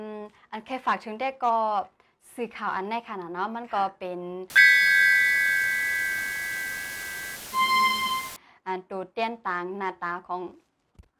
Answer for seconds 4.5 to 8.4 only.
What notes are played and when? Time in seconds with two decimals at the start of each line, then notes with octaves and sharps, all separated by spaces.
4.56 G6 G#6 B6 C#7
7.56 C6